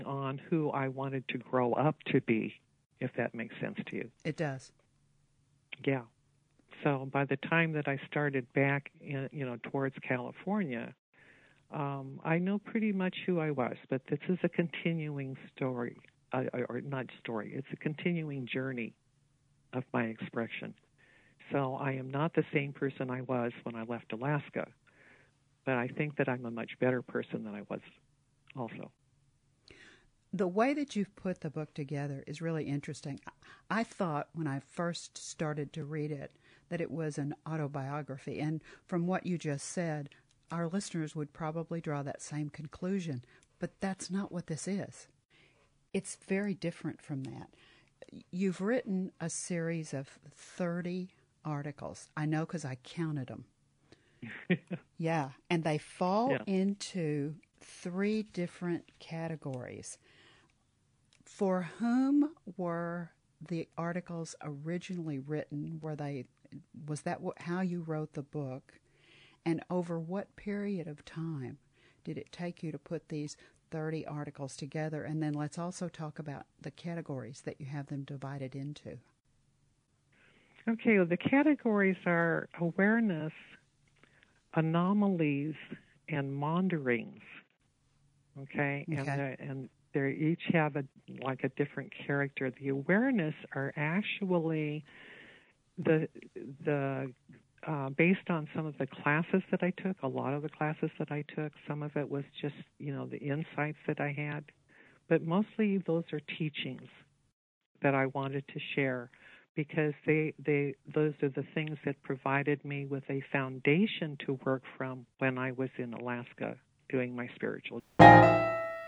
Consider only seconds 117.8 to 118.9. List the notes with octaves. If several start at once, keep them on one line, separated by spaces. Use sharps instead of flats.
A#1 D#4 F5 G5 G#5 A#6
E5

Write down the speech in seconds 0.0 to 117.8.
on who I wanted to grow up to be, if that makes sense to you. It does. Yeah. So by the time that I started back, in, you know, towards California, um, I know pretty much who I was. But this is a continuing story, uh, or not story. It's a continuing journey of my expression. So I am not the same person I was when I left Alaska, but I think that I'm a much better person than I was also. The way that you've put the book together is really interesting. I thought when I first started to read it that it was an autobiography, and from what you just said, our listeners would probably draw that same conclusion, but that's not what this is. It's very different from that. You've written a series of 30 articles. I know because I counted them. yeah, and they fall yeah. into three different categories. For whom were the articles originally written? Were they was that how you wrote the book? And over what period of time did it take you to put these 30 articles together? And then let's also talk about the categories that you have them divided into. Okay, well, the categories are awareness, anomalies, and maunderings. Okay, okay. and uh, and they each have a like a different character. The awareness are actually the the uh, based on some of the classes that I took. A lot of the classes that I took, some of it was just you know the insights that I had, but mostly those are teachings that I wanted to share because they they those are the things that provided me with a foundation to work from when I was in Alaska doing my spiritual